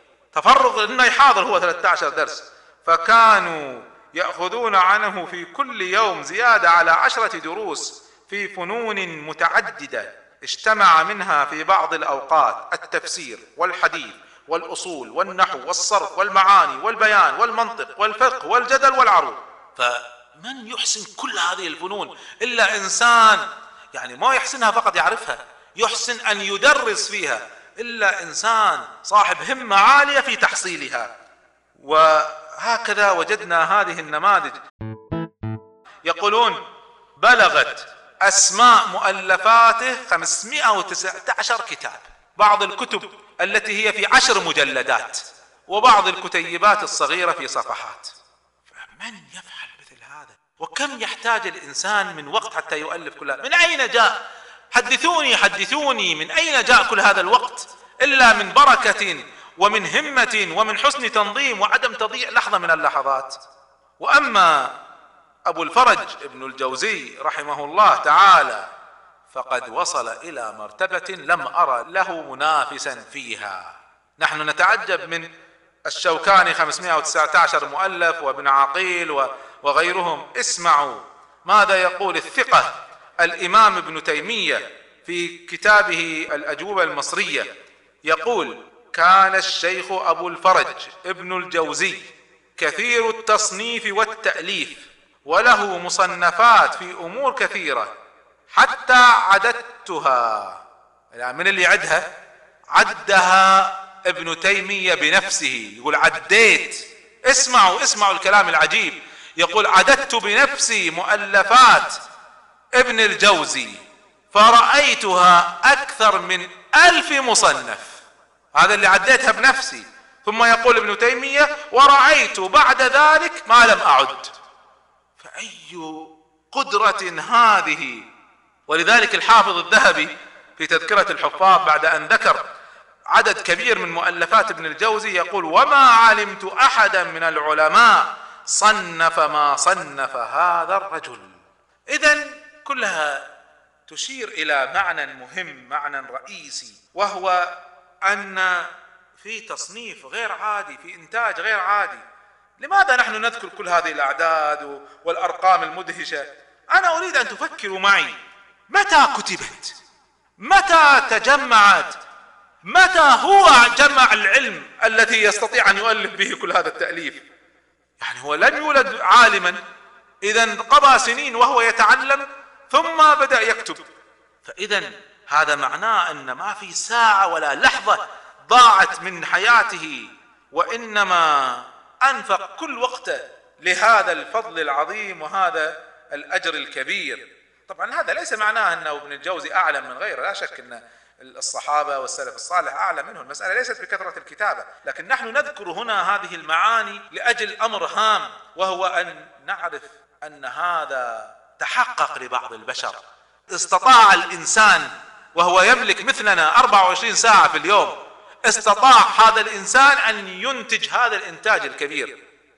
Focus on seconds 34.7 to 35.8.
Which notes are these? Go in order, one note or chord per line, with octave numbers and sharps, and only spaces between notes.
A2
E3 A3 E4
A2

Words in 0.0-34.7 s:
تفرغ إنه يحاضر هو 13 درس. فكانوا يأخذون عنه في كل يوم زيادة على عشرة دروس. في فنون متعددة اجتمع منها في بعض الأوقات التفسير والحديث والأصول والنحو والصرف والمعاني والبيان والمنطق والفقه والجدل والعروض. فمن يحسن كل هذه الفنون إلا إنسان؟ يعني ما يحسنها فقط يعرفها يحسن أن يدرس فيها إلا إنسان صاحب همة عالية في تحصيلها. وهكذا وجدنا هذه النماذج.